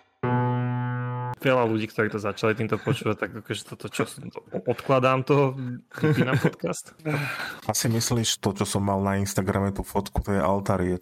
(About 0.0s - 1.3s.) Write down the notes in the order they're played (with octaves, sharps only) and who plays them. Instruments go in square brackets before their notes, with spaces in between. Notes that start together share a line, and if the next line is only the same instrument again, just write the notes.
[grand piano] B2